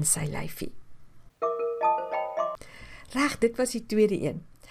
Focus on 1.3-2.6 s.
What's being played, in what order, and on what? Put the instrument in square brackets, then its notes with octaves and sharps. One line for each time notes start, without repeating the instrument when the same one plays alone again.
[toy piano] A#4 E5 D6
A#4
D#5 A5 D#6
C5
C#5 D#5 G5 B5
D#5 E5 C6 D6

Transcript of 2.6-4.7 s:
Reg, dit was die tweede een.